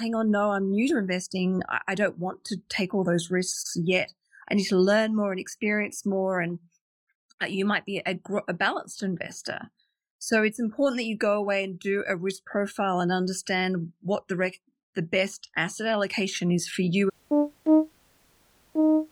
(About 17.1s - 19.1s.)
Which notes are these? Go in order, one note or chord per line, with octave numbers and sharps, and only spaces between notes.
D4
D#4
D#4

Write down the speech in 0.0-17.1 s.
hang on, no, I'm new to investing. I, I don't want to take all those risks yet. I need to learn more and experience more. And uh, you might be a, a balanced investor. So it's important that you go away and do a risk profile and understand what the rec- the best asset allocation is for you